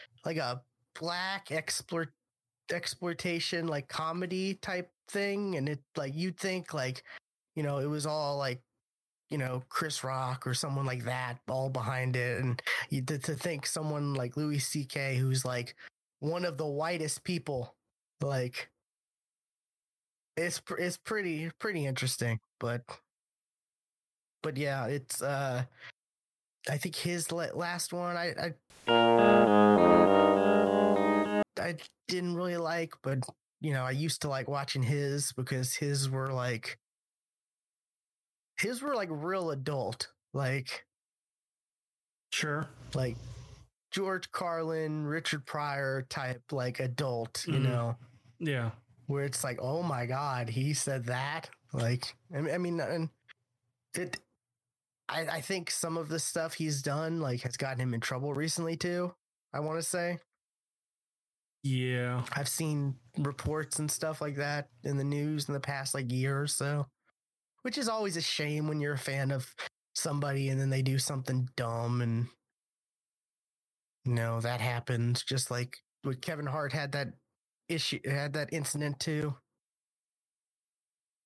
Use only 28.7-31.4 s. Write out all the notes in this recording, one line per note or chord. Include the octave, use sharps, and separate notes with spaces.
A#2 A#4
G#3
G#2 G#3
F2 D#4
G2 A#4
G#3
G#3
D#4
G#3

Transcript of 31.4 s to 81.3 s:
I didn't really like, but you know I used to like watching his because his were like his were like real adult, like Sure. like George Carlin, Richard Pryor type like adult, you Mhm. know, Yeah. where it's like, oh my god, he said that. Like, I mean, I mean, and it. I, I think some of the stuff he's done like has gotten him in trouble recently too. I want to say Yeah. I've seen reports and stuff like that in the news in the past like year or so, which is always a shame when you're a fan of somebody and then they do something dumb and you know that happens. Just like with Kevin Hart had that issue, had that incident too.